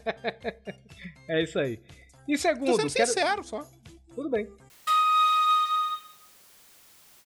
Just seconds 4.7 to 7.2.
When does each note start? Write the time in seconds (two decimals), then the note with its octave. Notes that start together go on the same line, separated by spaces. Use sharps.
4.87 D#6